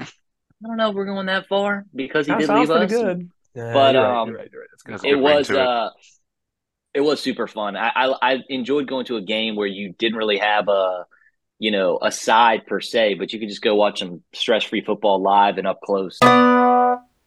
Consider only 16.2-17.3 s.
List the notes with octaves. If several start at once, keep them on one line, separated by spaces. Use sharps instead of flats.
B3 D5 F#5